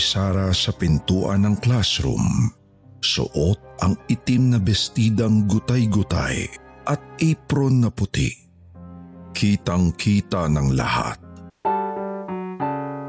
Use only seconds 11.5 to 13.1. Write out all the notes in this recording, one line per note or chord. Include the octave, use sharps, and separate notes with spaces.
G3 F#4 A4 D5 A5
G3
F#3
C#3 F#4 A4 D5 A5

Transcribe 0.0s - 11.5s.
Sarah sa pintuan ng classroom Suot ang itim na bestidang gutay-gutay at apron na puti. Kitang-kita ng lahat